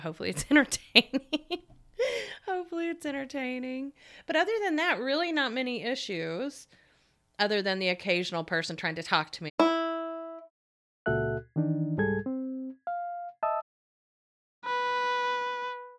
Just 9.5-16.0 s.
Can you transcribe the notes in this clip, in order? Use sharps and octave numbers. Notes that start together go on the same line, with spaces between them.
E4
C#2 A#2 F#4 A4 E5 F#6
D#3 E3 D4 D#4
C2 G#2 G3 G#4 A4 G#6
C4
F5
D#5 E5 A5 D#6 E6
B4